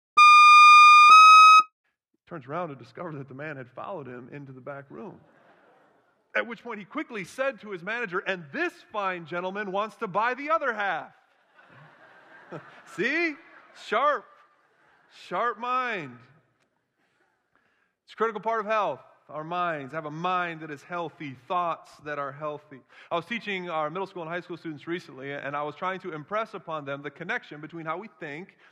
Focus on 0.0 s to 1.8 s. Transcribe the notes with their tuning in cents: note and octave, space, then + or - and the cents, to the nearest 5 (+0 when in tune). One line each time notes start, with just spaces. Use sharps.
D#6 -45
D#6 +35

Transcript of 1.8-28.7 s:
Turns around to discover that the man had followed him into the back room. At which point he quickly said to his manager, And this fine gentleman wants to buy the other half. See? Sharp. Sharp mind. It's a critical part of health our minds, have a mind that is healthy, thoughts that are healthy. I was teaching our middle school and high school students recently, and I was trying to impress upon them the connection between how we think